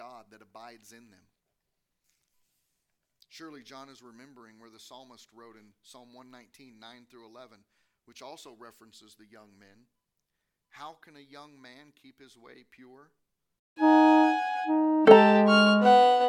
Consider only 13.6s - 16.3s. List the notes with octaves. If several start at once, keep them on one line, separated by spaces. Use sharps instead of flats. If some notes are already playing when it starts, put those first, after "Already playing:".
D#4 F#5 G#5
D#4
G#3 G4 A4 A5 A#5
C#6 F6
B3 F#5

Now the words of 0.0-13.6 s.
God that abides in them. Surely John is remembering where the psalmist wrote in Psalm 119, 9 through 11, which also references the young men. How can a young man keep his way pure?